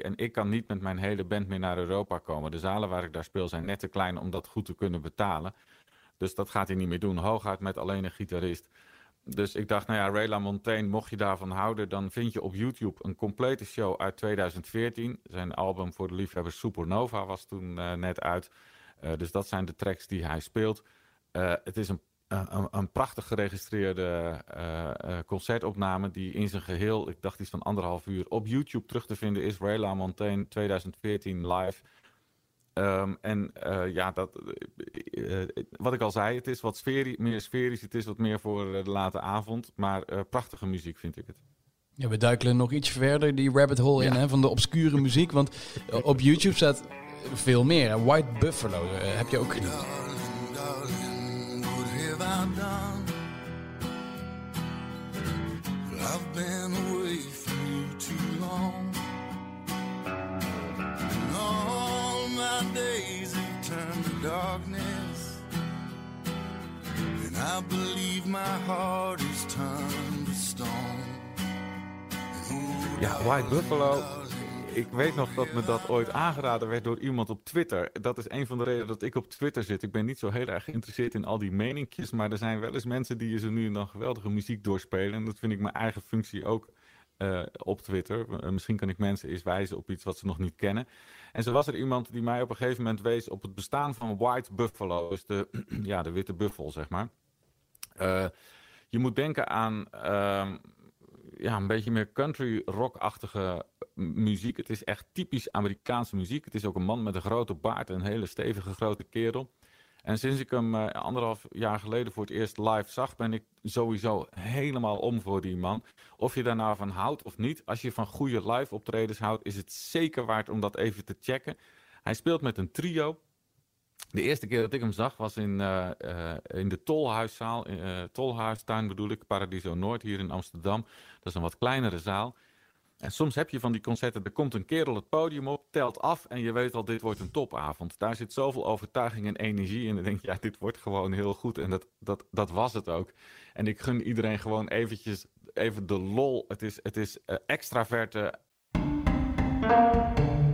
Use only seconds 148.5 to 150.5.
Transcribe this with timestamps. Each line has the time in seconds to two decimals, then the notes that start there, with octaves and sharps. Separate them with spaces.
148.75 D4
149.07 C4
149.38 C4
149.62 A3
149.69 A#3
149.93 A#3
150.17 D3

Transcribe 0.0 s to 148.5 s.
En ik kan niet met mijn hele band meer naar Europa komen. De zalen waar ik daar speel zijn net te klein om dat goed te kunnen betalen. Dus dat gaat hij niet meer doen, hooguit met alleen een gitarist. Dus ik dacht, nou ja, Ray LaMontagne, mocht je daarvan houden... dan vind je op YouTube een complete show uit 2014. Zijn album voor de liefhebbers Supernova was toen uh, net uit. Uh, dus dat zijn de tracks die hij speelt. Uh, het is een, een, een prachtig geregistreerde concertopname... die in zijn geheel, ik dacht iets van anderhalf uur... op YouTube terug te vinden is Ray LaMontagne 2014 live... Um, en uh, ja, dat, uh, wat ik al zei, het is wat sferi meer sferisch, het is wat meer voor de late avond. Maar uh, prachtige muziek vind ik het. Ja, we duikelen nog iets verder die rabbit hole ja. in hè, van de obscure muziek. Want op YouTube staat veel meer. White Buffalo heb je ook gedaan. I believe my heart is to. Ja, White Buffalo. Ik weet nog dat me dat ooit aangeraden werd door iemand op Twitter. Dat is een van de redenen dat ik op Twitter zit. Ik ben niet zo heel erg geïnteresseerd in al die meninkjes. Maar er zijn wel eens mensen die je zo nu en dan geweldige muziek doorspelen. En dat vind ik mijn eigen functie ook uh, op Twitter. Uh, misschien kan ik mensen eens wijzen op iets wat ze nog niet kennen. En zo was er iemand die mij op een gegeven moment wees op het bestaan van White Buffalo. Dus de, ja, de witte buffel, zeg maar. Uh, je moet denken aan ehm, ja, een beetje meer country rock-achtige muziek. Het is echt typisch Amerikaanse muziek. Het is ook een man met een grote baard en een hele stevige grote kerel. En sinds ik hem uh, anderhalf jaar geleden voor het eerst live zag, ben ik sowieso helemaal om voor die man. Of je daar nou van houdt of niet, als je van goede live optredens houdt, is het zeker waard om dat even te checken. Hij speelt met een trio. De eerste keer dat ik hem zag was in, uh, uh, in de Tolhuiszaal, Tolhuistuin bedoel ik, Paradiso Noord hier in Amsterdam. Dat is een wat kleinere zaal. En soms heb je van die concerten, er komt een kerel het podium op, telt af en je weet al, dit wordt een topavond. Daar zit zoveel overtuiging en energie in. En denk je, ja, dit wordt gewoon heel goed. En dat, dat, dat was het ook. En ik gun iedereen gewoon eventjes, even de lol. Het is, het is uh, extraverte